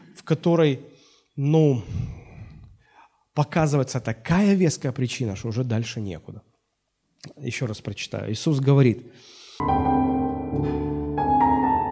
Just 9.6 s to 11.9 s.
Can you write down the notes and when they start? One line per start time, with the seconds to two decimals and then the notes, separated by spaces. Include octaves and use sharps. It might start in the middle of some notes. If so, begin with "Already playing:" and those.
Already playing: D#2 D3 B5 C6
9.68 G5
9.85 G5
10.52 D2 D3
11.18 G#5
11.41 A#5
11.63 A5